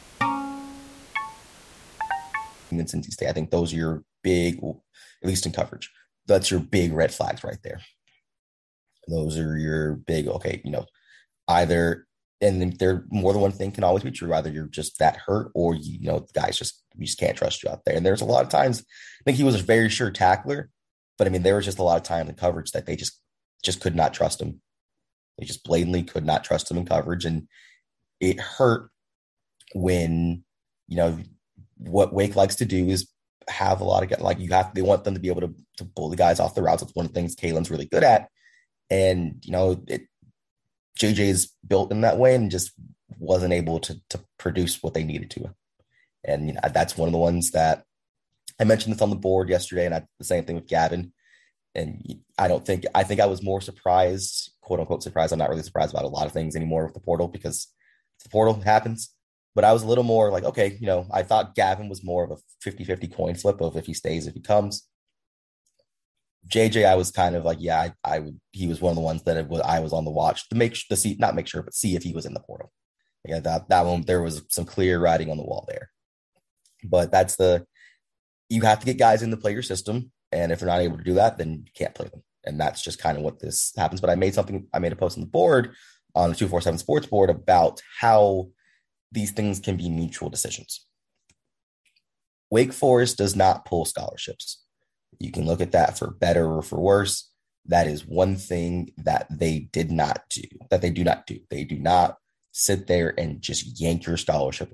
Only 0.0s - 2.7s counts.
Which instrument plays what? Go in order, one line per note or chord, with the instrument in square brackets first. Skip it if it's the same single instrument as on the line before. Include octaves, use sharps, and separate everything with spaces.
[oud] C#4 [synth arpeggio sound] A#5 D6
[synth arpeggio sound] A5 C#6
A5
G5 A#5
A5 C#6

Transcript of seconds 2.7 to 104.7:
him against NC State. I think those are your big, at least in coverage. That's your big red flags right there. Those are your big okay. You know, either and there more than one thing can always be true. Either you're just that hurt, or you, know, the guys just we just can't trust you out there. And there's a lot of times I think he was a very sure tackler, but I mean there was just a lot of time in coverage that they just just could not trust him. They just blatantly could not trust him in coverage, and it hurt when you know what Wake likes to do is have a lot of like you have they want them to be able to to pull the guys off the routes. That's one of the things Caelen's really good at, and you know it JJ is built in that way and just wasn't able to to produce what they needed to. And you know, that's one of the ones that I mentioned this on the board yesterday, and I, the same thing with Gavin. And I don't think I think I was more surprised, quote unquote surprised. I'm not really surprised about a lot of things anymore with the portal because the portal happens. But I was a little more like, okay, you know, I thought Gavin was more of a 50 50 coin flip of if he stays, if he comes. JJ, I was kind of like, yeah, I, I would. He was one of the ones that was, I was on the watch to make to see, not make sure, but see if he was in the portal. Yeah, that that one there was some clear writing on the wall there. But that's the you have to get guys in the player system, and if they're not able to do that, then you can't play them. And that's just kind of what this happens. But I made something. I made a post on the board on the two four seven sports board about how these things can be mutual decisions. Wake Forest does not pull scholarships. You can look at that for better or for worse. That is one thing that they did not do, that they do not do. They do not sit there and just yank your scholarship